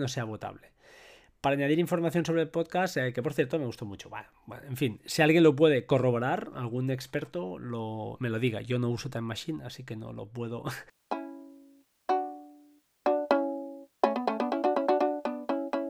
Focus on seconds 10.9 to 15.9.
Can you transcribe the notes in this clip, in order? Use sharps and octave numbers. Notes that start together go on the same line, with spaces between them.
C#4 E4
D4 F#4
D4 F#4
C#4 E4
A3 C#4
B3
A3 C#4
B3 D4
C#4 E4
D4 F#4
C#4 E4
D4 F#4
D4 F#4
B3 D4
C#4 E4
C#4 E4